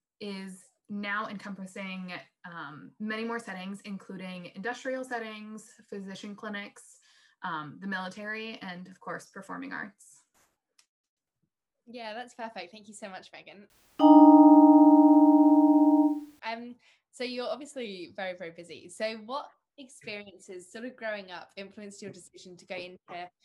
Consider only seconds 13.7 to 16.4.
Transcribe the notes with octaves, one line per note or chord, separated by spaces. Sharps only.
D4 D#4 D#5 G5 G#5 A#5